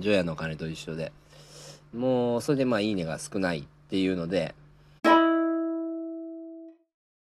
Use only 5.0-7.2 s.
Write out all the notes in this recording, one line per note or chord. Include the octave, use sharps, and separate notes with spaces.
E4 D#5 B5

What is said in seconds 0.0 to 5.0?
除夜の鐘と一緒で。もう、それでまあ、いいねが少ないっていうので、